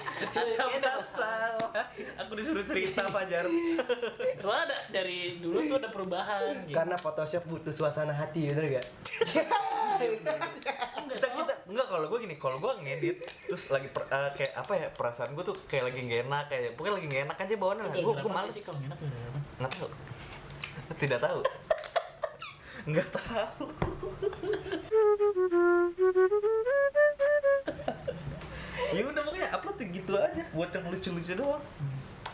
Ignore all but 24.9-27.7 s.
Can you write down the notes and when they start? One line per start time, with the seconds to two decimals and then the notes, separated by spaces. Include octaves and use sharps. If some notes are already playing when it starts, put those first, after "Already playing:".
24.91 A4
25.02 G#4
25.19 G#4
25.35 F#4
25.51 F4
25.98 F#4
26.14 F#4
26.30 G#4
26.42 G#4
26.47 A4
26.65 B4
26.70 C#5
26.95 D5
27.20 C#5
27.27 D5
27.43 C#5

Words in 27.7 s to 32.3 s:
Ya udah pokoknya upload gitu aja buat yang lucu-lucu doang.